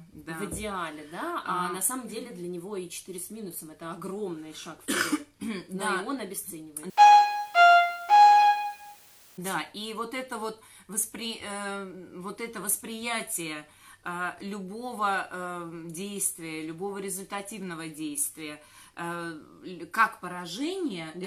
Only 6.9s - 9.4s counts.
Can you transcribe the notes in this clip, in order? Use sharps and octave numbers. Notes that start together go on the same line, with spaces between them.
G#5
F5
G#5